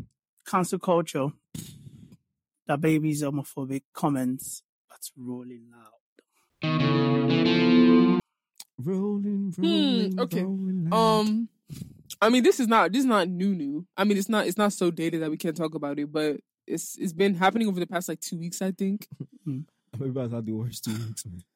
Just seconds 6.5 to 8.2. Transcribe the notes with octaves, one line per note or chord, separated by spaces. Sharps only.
D#3 B3
C#3 E4 A4
B3
E4 A4
E3 B3
F3 E4 A4
B3
E4 A4
F#3